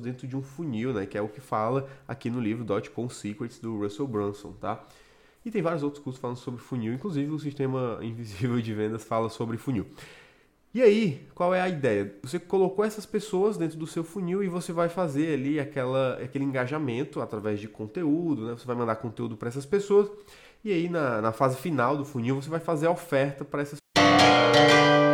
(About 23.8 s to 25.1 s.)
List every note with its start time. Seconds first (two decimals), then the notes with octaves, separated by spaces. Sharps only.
23.96 G2 C3 F3 F#4 A5
24.19 B2 G#3 A#4 G#5 C6
24.54 D3 C6
24.68 G4 B4 G5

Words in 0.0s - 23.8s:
dentro de um funil, né? Que é o que fala aqui no livro Secrets do Russell Brunson, tá? E tem vários outros cursos falando sobre funil, inclusive o Sistema Invisível de Vendas fala sobre funil. E aí, qual é a ideia? Você colocou essas pessoas dentro do seu funil e você vai fazer ali aquela, aquele engajamento através de conteúdo, né? Você vai mandar conteúdo para essas pessoas e aí, na, na fase final do funil, você vai fazer a oferta para essas